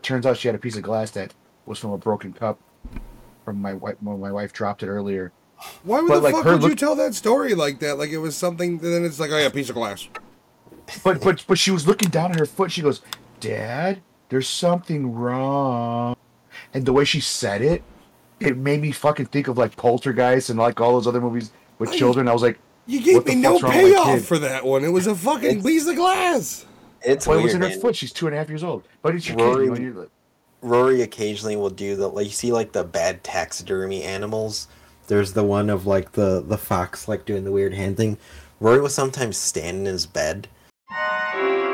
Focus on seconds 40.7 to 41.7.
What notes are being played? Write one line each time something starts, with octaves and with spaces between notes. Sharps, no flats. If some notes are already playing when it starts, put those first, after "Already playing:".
D#5 F#5 A5 A#5 C6
C4 C#4 E4 F4 G4 C#5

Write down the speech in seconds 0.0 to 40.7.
Turns out she had a piece of glass that was from a broken cup from my wife. When my wife dropped it earlier. Why would but, the like, fuck would you tell that story like that? Like it was something, and then it's like, oh yeah, piece of glass. But but but she was looking down at her foot. She goes, "Dad, there's something wrong." And the way she said it, it made me fucking think of like Poltergeist and like all those other movies with children. I was like, You gave What me the no fuck's wrong payoff for that one. It was a fucking It's- piece of glass. it's "Well, it was in her man. foot. She's two and a half years old." But it's your kid. You know, Rory- like, Rory occasionally will do the like you see like the bad taxidermy animals. There's the one of like the the fox like doing the weird hand thing. Rory will sometimes stand in his bed